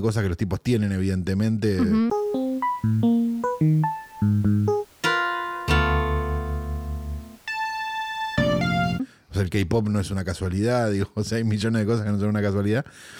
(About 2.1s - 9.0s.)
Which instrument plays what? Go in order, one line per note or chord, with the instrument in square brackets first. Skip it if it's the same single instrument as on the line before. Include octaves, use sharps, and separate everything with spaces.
[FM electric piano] G#4
C4
B5
A2
A#3
B4
D#3
A5
G#2
G#2
G#4
[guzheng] F4 A#4 B4
[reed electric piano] D2 [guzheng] A3 B3 F4
[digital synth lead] A5
[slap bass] F1 A#1 G2 [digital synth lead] D5
[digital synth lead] F5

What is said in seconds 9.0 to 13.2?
O sea, el K-pop no es una casualidad, digo, o sea, hay millones de cosas que no son una casualidad.